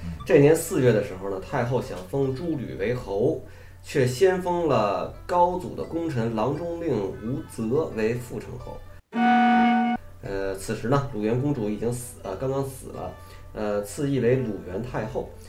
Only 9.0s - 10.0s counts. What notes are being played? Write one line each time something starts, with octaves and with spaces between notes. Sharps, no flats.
A#3 F#5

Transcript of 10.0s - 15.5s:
呃，此时呢，鲁元公主已经死，呃，刚刚死了。呃，赐谥为鲁元太后。